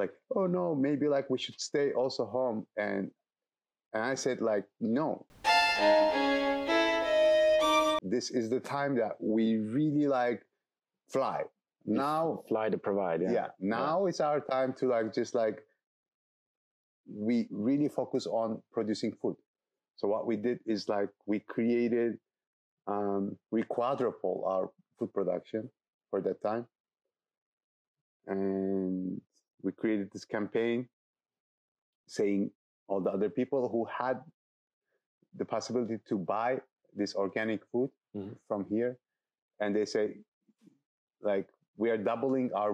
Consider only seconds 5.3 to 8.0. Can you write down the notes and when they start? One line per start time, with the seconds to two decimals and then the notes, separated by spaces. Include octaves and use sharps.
5.44 F5 A5
5.78 G#3 D#4
6.11 C#4 G#4
6.67 E4 A4
7.03 D#5
7.61 D#4 D6